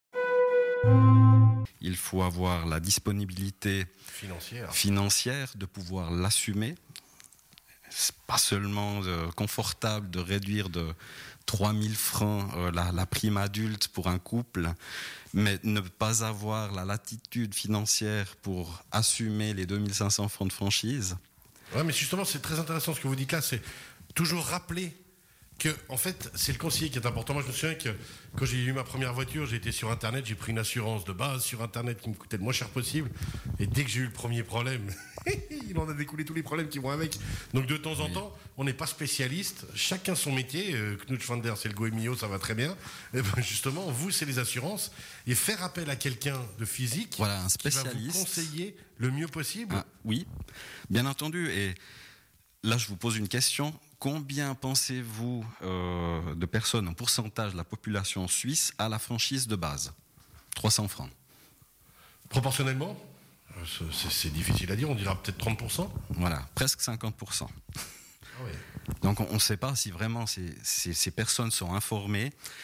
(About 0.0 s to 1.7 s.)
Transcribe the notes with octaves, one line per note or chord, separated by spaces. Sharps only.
B4
B4
A2 C4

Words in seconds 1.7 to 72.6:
il faut avoir la disponibilité Financière. financière de pouvoir l'assumer. C'est pas seulement euh, confortable de réduire de 3000 francs euh, la, la prime adulte pour un couple, mais ne pas avoir la latitude financière pour assumer les 2500 francs de franchise. Ouais, mais justement, c'est très intéressant ce que vous dites là. C'est toujours rappeler que, en fait, c'est le conseiller qui est important. Moi, je me souviens que quand j'ai eu ma première voiture, j'ai été sur Internet, j'ai pris une assurance de base sur Internet qui me coûtait le moins cher possible. Et dès que j'ai eu le premier problème, il en a découlé tous les problèmes qui vont avec. Donc, de temps en temps, on n'est pas spécialiste. Chacun son métier. Euh, Knut Schwander, c'est le Goemio, ça va très bien. Et ben, justement, vous, c'est les assurances. Et faire appel à quelqu'un de physique Voilà, un qui va vous spécialiste. conseiller le mieux possible. Ah, oui, bien entendu. Et là, je vous pose une question. Combien pensez-vous euh, de personnes en pourcentage de la population suisse à la franchise de base? 300 francs. Proportionnellement? Euh, c'est- difficile à dire, on dira peut-être 30%. Voilà, presque 50%. Ah. Donc on ne sait pas si vraiment ces, ces- ces personnes sont informées